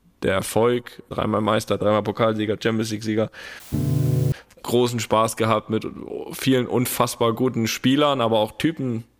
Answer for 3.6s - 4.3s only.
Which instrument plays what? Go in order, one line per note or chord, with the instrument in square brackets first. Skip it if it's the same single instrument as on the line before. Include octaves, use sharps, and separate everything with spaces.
[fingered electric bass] F#2 D3 A3 [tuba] B2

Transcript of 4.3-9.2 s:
großen Spaß gehabt mit vielen unfassbar guten Spielern, aber auch Typen,